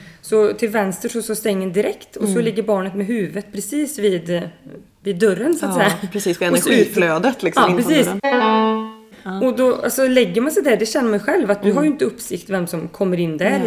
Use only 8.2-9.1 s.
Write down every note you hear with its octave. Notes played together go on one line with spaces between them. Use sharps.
C#4
B3
A3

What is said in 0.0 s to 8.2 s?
Så till vänster så står stängen direkt och så mm. ligger barnet med huvudet precis vid vid dörren så att ja, säga. precis, vid energiflödet liksom Ja, precis.